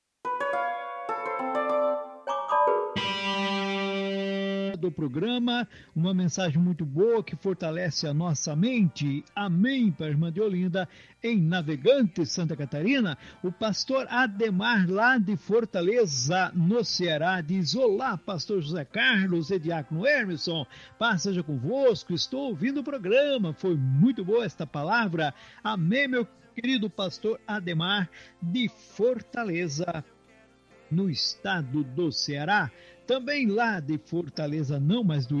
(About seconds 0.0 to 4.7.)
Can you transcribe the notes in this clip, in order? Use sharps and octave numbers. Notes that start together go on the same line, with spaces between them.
B4
C#5
F5
A4
C5
C4
D5
D6
C#5 G#5 A#5 C#6 D6
D5 A5 B5 C6 D6 D#6
F#4 G#4 A#4 B4
G3 B5